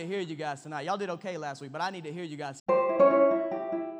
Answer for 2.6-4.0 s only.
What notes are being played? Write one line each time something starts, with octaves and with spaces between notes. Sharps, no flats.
G4 C5
E4
C#4 C#5
E4
E4
G4
E4